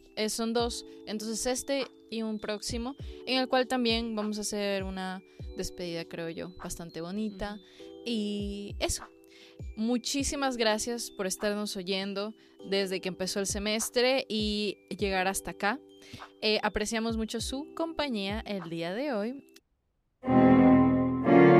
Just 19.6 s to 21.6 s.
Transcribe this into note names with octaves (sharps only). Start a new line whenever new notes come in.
E2 B2 G#3 C4
D3 F#3 A#3 C#4 F4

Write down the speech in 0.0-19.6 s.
eh, son dos. Entonces, este y un próximo. En el cual también vamos a hacer una despedida, creo yo, bastante bonita. Y eso. Muchísimas gracias por estarnos oyendo desde que empezó el semestre y llegar hasta acá. Eh, apreciamos mucho su compañía el día de hoy